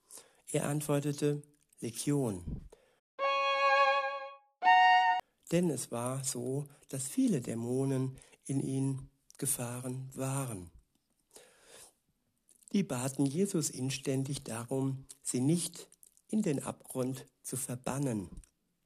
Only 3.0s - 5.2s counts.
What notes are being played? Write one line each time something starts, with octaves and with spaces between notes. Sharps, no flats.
C#5 G#5
F#5 A#5